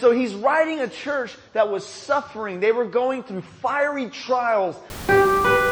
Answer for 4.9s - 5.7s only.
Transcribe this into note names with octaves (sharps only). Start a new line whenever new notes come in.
G4
B4